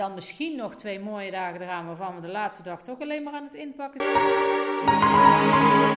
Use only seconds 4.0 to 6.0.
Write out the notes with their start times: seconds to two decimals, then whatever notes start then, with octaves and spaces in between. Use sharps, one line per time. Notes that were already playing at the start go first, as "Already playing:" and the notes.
Already playing: D4 G4 A#4 C#5
4.15 A#5
4.88 D#3 G#3 C#4 A#5
5.02 C6
5.14 B5
5.25 A#5
5.53 C6
5.61 B5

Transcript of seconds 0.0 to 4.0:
dan misschien nog twee mooie dagen eraan, waarvan we de laatste dag toch alleen maar aan het inpakken